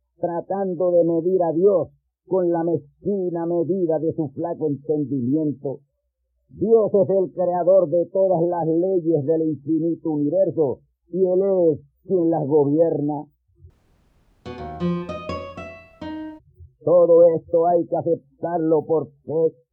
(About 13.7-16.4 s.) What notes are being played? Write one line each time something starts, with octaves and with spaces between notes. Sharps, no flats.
B2
D#2
F3
D#5
C#5
E5
D#4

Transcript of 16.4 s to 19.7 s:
Todo esto hay que aceptarlo por fe,